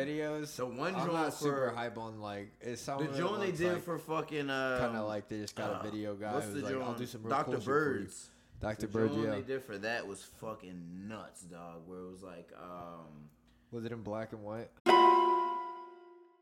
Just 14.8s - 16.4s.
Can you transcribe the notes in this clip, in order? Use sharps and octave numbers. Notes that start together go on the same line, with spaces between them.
F4 F#4 E5 B5